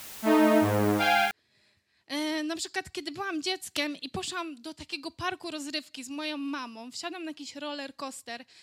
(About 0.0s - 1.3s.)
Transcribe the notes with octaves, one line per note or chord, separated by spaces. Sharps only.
A3 D#4
G#2
F5 G5 G#5